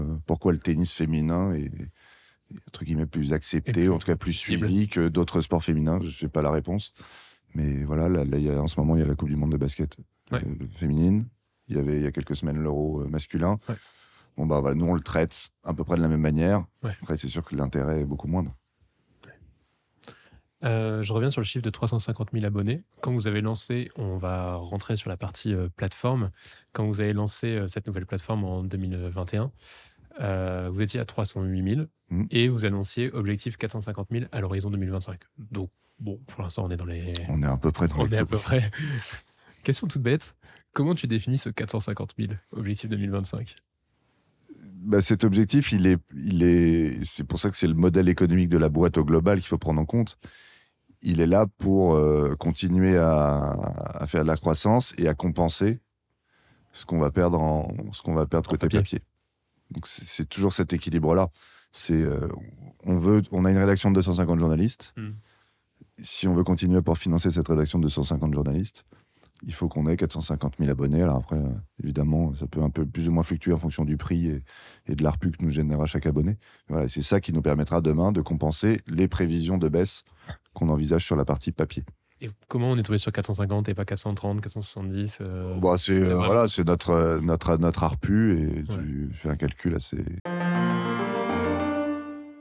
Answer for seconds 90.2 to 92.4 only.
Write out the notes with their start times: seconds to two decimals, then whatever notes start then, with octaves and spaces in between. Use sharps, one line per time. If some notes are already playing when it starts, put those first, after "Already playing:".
90.25 F3
90.40 F3
90.55 A#2
90.70 A#2
90.85 A#3
90.99 G3
91.15 A#3
91.29 F2
91.44 D4
91.60 D4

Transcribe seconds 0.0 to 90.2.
Euh, pourquoi le tennis féminin est, entre guillemets plus accepté, plus en tout cas plus suivi que d'autres sports féminins? Je n'ai pas la réponse. Mais voilà, là, là, y a, en ce moment, il y a la Coupe du Monde de basket Ouais. euh, féminine. Il y avait il y a quelques semaines l'Euro masculin. Ouais. Bon bah voilà, nous on le traite à peu près de la même manière. Ouais. Après, c'est sûr que l'intérêt est beaucoup moindre. Euh, je reviens sur le chiffre de 350 000 abonnés. Quand vous avez lancé, on va rentrer sur la partie euh, plateforme. Quand vous avez lancé euh, cette nouvelle plateforme en 2021, euh, vous étiez à 308 000 Mhm. et vous annonciez objectif 450 000 à l'horizon 2025. Donc, bon, pour l'instant, on est dans les. On est à peu près dans On les est à peu près. Question toute bête. Comment tu définis ce 450 000 objectif 2025 bah, cet objectif, il est, il est, c'est pour ça que c'est le modèle économique de la boîte au global qu'il faut prendre en compte. Il est là pour euh, continuer à, à, faire de la croissance et à compenser ce qu'on va perdre en, ce qu'on va perdre côté papier. Donc c'est toujours cet équilibre-là. C'est, euh, on veut, on a une rédaction de 250 journalistes. Hmm. Si on veut continuer pour financer cette rédaction de 250 journalistes, il faut qu'on ait 450 000 abonnés. Alors après, euh, évidemment, ça peut un peu plus ou moins fluctuer en fonction du prix et, et de l'ARPU que nous générera chaque abonné. Voilà, c'est ça qui nous permettra demain de compenser les prévisions de baisse qu'on envisage sur la partie papier. Et comment on est tombé sur 450 et pas 430, 470 euh, bah, c'est euh, voilà, c'est notre notre notre ARPU et tu fais un calcul assez